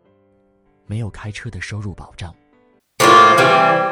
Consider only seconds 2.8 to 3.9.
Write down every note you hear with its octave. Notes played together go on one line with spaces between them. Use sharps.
A2 F3 A#3 F4
E3 G3 C4